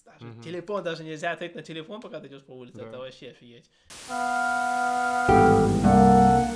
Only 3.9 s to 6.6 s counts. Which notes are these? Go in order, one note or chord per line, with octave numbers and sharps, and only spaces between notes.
B3 F5 F#5
G#1 E2 G2 G4 A4
C2 G2 A#3 A4 F#5